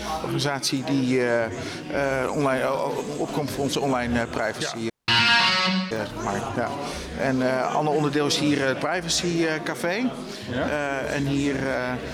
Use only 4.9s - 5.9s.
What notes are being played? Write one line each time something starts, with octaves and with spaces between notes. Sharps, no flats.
A#2
A#3
A#3
F#3